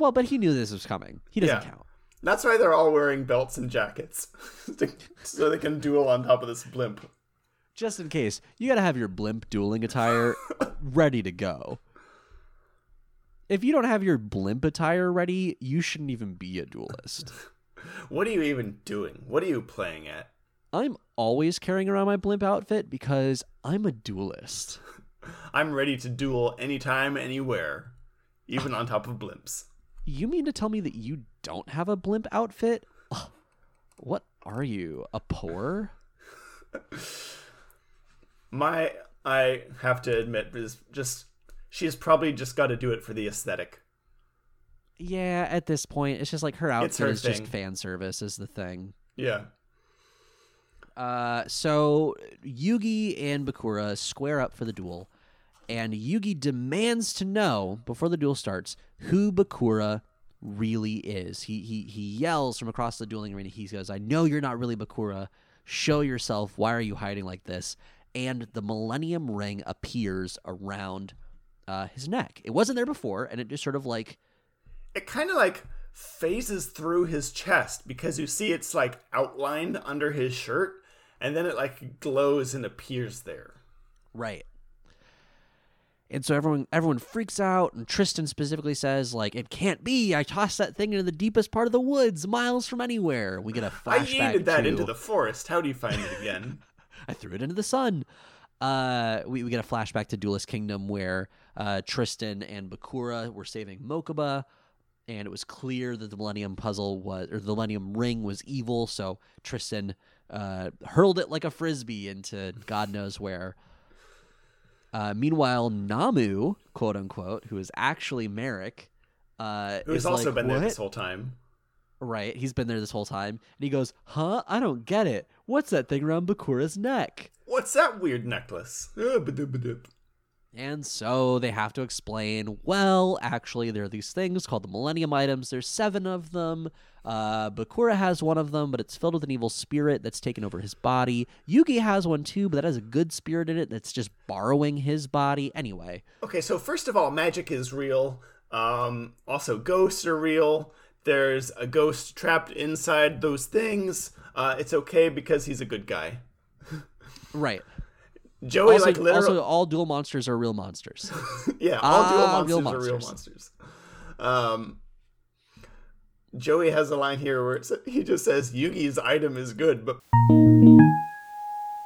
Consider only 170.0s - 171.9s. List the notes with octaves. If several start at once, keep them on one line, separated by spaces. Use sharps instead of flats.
A#2 A#5
A#3 D#4
A#2
A#3 D#4
D#3 G#5